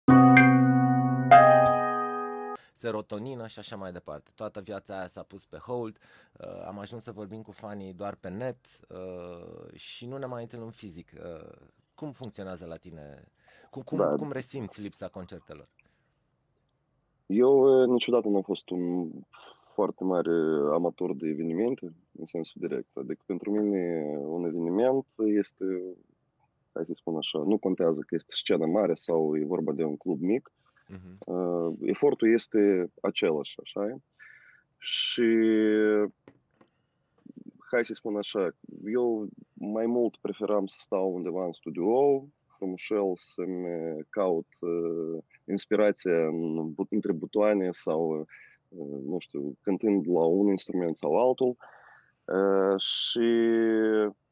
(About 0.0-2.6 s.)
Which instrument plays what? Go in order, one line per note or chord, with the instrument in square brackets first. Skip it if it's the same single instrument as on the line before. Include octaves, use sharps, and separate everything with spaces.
[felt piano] C3 [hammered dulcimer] B3 F#4
[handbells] G6 C7 D7
[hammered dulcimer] G#4 D#5 G5 [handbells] F5